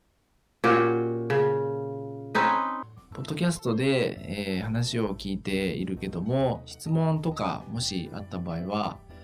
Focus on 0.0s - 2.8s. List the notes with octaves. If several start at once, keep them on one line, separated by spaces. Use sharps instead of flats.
A#2 C#4 F#4 G4
C#3
C4 C#4 D#4 B4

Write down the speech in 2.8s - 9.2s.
ポッドキャストで、えー話を聞いているけども、質問とかもしあった場合は、